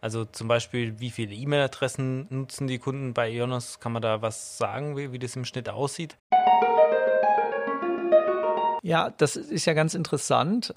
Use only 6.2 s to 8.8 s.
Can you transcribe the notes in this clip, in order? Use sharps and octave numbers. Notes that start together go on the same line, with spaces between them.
F#5
A#5
A#4
D#5
C5
C5
G#5
A#4
C#5
C#4
F4
F4
D#5
F#4
A#4
A#5